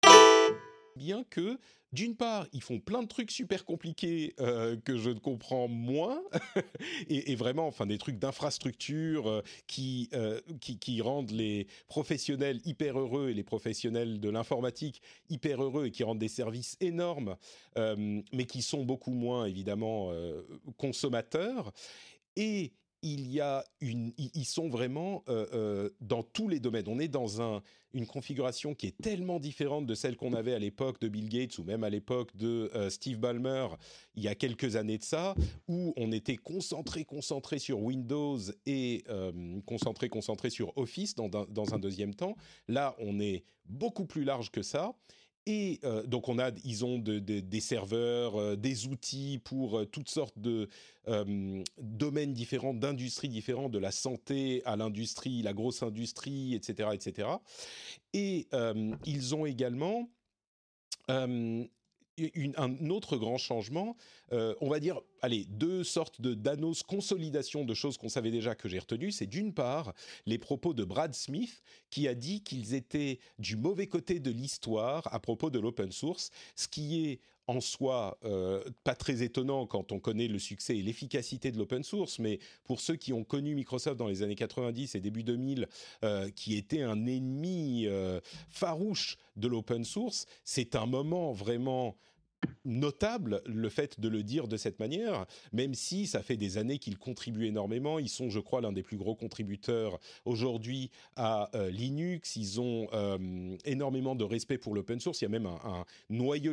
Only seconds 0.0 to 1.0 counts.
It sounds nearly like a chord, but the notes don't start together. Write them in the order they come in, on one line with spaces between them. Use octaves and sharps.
G4 E4 B4 A4